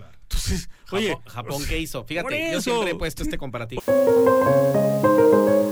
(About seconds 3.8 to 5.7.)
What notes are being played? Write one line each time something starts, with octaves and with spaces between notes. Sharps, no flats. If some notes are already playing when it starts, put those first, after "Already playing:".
C4 C#5
A#4
C4
C5
C5
C#3 C#5
G#3 D#5
D#4 C5
A#4
G#3 C5
C#5